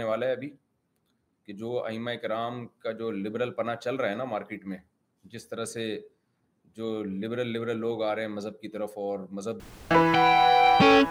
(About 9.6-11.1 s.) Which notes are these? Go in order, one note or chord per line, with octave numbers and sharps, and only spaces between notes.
E3 B4
F#5 G5
C#4 A4